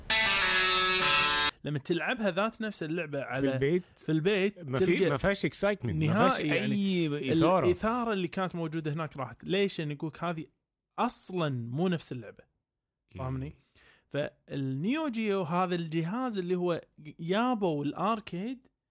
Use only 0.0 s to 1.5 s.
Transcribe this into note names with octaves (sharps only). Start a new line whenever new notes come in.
A3
G3
F#3
D3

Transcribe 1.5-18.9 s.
لما تلعبها ذات نفس اللعبة على في البيت في البيت ما في ما فيهاش excitement ما فيهاش نهائي يعني. اي إثارة الإثارة اللي كانت موجودة هناك راحت ليش؟ لأن يقولك هذه أصلا مو نفس اللعبة فاهمني؟ فال Neo Geo هذا الجهاز اللي هو جابوا ال arcade